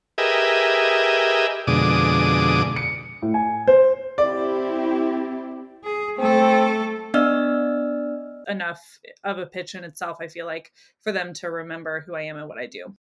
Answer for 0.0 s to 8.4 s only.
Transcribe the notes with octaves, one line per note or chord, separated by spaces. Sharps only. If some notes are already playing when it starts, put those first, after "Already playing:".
G4 G#4 A#4 B4 D#5 E5
F2 B2 D3 G#3 D6 D#6
C#7
A2
G#5
C5
C4 E4 G4 D5
G#4
A3 C4 A4
B3 D4 D5 D#5 E6 F6